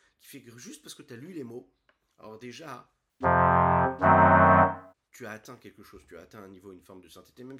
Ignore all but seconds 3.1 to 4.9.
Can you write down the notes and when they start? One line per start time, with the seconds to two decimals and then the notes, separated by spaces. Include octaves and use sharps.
3.22 F2 C3 F3
4.00 F#2 D#3 F#3 A3 C4